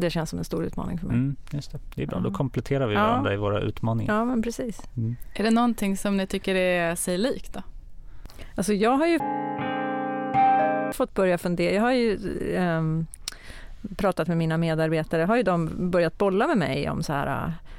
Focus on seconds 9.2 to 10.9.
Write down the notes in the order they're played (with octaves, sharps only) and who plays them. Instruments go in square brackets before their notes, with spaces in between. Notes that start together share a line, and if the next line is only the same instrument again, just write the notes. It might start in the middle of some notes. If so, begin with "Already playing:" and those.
Already playing: [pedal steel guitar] D3 G#3 C4 [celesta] G#5
[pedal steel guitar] D3 G#3 C4
[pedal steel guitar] D3 G#3 C4 [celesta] G5
[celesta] D#5